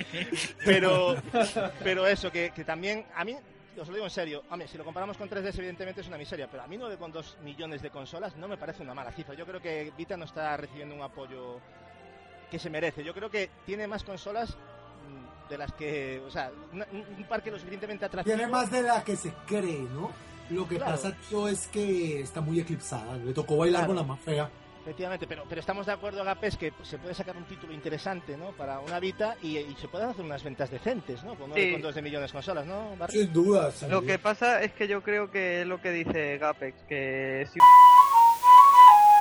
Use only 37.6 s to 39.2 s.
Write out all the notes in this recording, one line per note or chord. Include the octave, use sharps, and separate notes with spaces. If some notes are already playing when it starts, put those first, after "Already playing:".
Already playing: B5
C#6
A#5
B5
C#6
B5
G#5